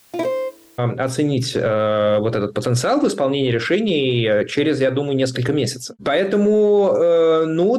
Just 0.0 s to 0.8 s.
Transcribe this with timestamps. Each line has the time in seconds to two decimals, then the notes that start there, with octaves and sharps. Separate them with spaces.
0.14 F4
0.19 E4
0.25 C5